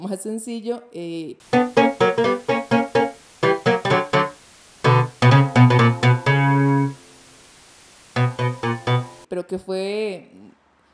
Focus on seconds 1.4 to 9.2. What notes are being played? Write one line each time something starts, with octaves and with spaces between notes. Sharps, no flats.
B3 D4
A#3 C#4
F#3 A#3
A#3
G3 B3
A#3 C#4
A#3 C#4
A#3 C#4
E3 G3
F#3 A#3
G3
D3 F#3
D3 F#3
B2 D3
B2
C#3
B2
B2
A#2
B2
C#3
B2
B2
A#2
B2